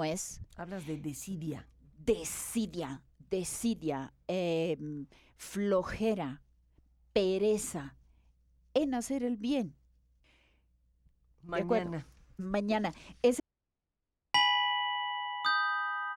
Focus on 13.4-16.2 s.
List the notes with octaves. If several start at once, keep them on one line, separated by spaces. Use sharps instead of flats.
G#5 B5 B6 F#7
D#6 G6